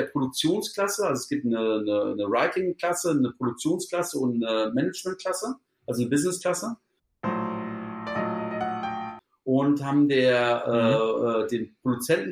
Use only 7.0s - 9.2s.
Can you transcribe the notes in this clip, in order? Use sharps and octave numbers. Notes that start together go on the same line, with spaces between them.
A#1 A2 F#3 C5
D5
A#1 A2 F#3 D#5
D#5
D#5
F#5
G5